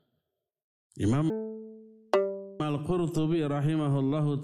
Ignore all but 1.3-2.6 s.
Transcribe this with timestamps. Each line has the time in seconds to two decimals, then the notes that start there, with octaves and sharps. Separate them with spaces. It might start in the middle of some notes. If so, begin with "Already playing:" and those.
Already playing: A3
2.13 G3